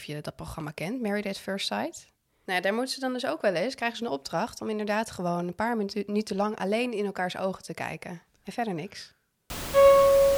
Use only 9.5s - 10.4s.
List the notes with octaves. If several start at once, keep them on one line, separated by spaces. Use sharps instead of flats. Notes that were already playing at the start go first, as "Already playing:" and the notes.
C#5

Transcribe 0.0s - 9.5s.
je dat programma kent, Married at First Sight. Nou, ja, daar moeten ze dan dus ook wel eens, krijgen ze een opdracht om inderdaad gewoon een paar minuten niet te lang alleen in elkaars ogen te kijken. En verder niks.